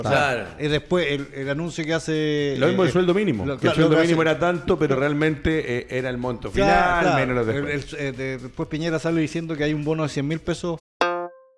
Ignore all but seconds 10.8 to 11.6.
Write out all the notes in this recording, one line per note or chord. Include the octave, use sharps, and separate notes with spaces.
F3